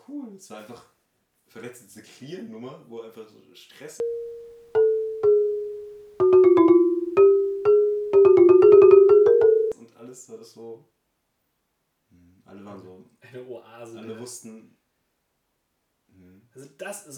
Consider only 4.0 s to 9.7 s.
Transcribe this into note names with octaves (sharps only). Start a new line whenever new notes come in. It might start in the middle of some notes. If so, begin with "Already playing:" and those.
Already playing: A#4
A4
G#4
F#4
F#4
F4
E4
F4
G4
G#4
G4
F#4
F4
F#4
G#4
G4
F#4
G4
G#4
A#4
A4